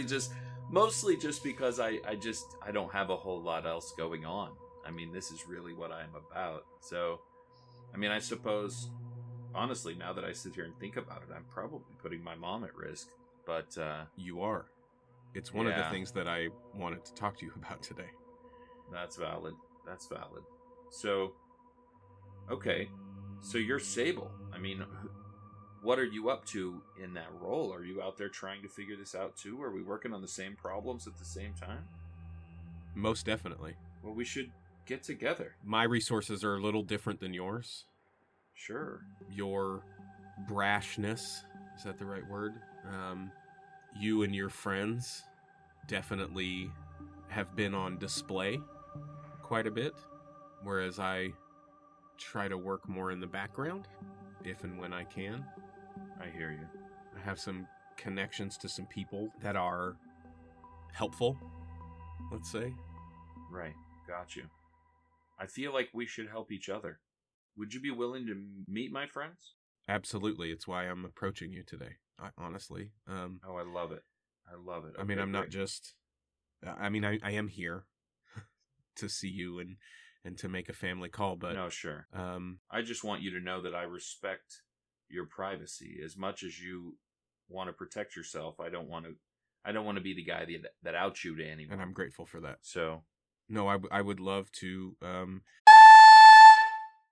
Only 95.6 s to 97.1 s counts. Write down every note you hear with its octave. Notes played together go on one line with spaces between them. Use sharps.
A5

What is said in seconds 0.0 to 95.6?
just mostly just because I, I just I don't have a whole lot else going on. I mean, this is really what I'm about. So, I mean, I suppose honestly, now that I sit here and think about it, I'm probably putting my mom at risk. But uh, you are it's one of the things that i wanted to talk to you about today that's valid. That's valid. So, okay, so you're Sable. I mean, what are you up to in that role? Are you out there trying to figure this out too? Are we working on the same problems at the same time? most definitely Well, we should get together. my resources are a little different than yours Sure. your brashness is that the right word um, you and your friends definitely have been on display quite a bit whereas i try to work more in the background if and when i can I hear you. i have some connections to some people that are helpful let's say Right. Got you. I feel like we should help each other. Would you be willing to meet my friends? absolutely it's why i'm approaching you today I, honestly um, Oh, I love it. I love it. I mean, I'm not just. I mean, I, I am here to see you and and to make a family call, but no, sure. um, I just want you to know that I respect your privacy as much as you want to protect yourself. I don't want to. I don't want to be the guy that that outs you to anyone. and I'm grateful for that. so No, I, w- I would love to um